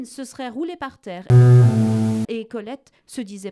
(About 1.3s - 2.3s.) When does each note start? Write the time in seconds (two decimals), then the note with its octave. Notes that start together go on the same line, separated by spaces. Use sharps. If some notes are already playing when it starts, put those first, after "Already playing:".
Already playing: B2
1.62 A2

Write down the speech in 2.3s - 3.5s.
et Colette se disait